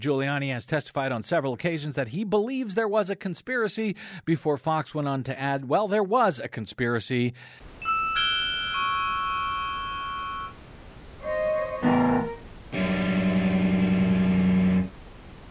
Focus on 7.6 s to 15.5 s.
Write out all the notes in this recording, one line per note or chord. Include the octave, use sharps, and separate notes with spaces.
E6 E7
F6 F#6 G#6 D7 G7
C#6
C5 C#5 D#5
A2 E3 B3 A#4
F#2 G3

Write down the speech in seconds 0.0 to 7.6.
Giuliani has testified on several occasions that he believes there was a conspiracy, before Fox went on to add, well, there was a conspiracy,